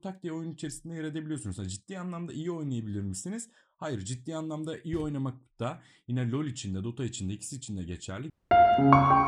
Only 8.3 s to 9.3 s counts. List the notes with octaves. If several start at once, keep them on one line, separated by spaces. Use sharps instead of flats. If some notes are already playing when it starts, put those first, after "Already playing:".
F5
C#3
C#6
G5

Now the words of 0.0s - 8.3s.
tak diye oyun içerisinde yer edebiliyorsunuz. Yani ciddi anlamda iyi oynayabilir misiniz? Hayır ciddi anlamda iyi oynamak da yine LoL içinde, Dota içinde, ikisi içinde geçerli.